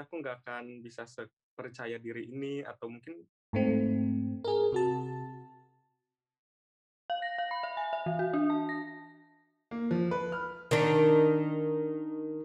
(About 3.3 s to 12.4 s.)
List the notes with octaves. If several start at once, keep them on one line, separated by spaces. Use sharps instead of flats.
G#2 A3 C4
G#4 A#4
C3 F#4 A5
F5
A#6
F5
B5
E5
G#5
E5
E3
F#4
D4
A5
A#6
A#3
F3
B4
F6
D#3 D4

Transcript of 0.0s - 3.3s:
aku nggak akan bisa percaya diri ini atau mungkin